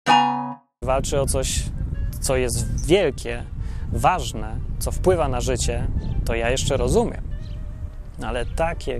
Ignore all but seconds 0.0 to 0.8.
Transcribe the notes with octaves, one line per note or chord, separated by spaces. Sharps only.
C#3 B3 D5 G#5 A#5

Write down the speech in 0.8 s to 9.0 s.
walczy o coś, co jest wielkie, ważne, co wpływa na życie, to ja jeszcze rozumiem. Ale takie